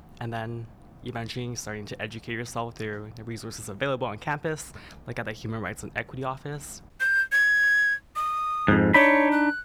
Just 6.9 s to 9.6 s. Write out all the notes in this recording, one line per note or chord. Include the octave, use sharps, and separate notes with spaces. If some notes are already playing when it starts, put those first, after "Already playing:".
G6
G#6
D#6
F2 G#2
D4 D#4 C#5 B5
F#6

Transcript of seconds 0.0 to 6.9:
and then eventually starting to educate yourself through the resources available on campus, like at the Human Rights and Equity Office.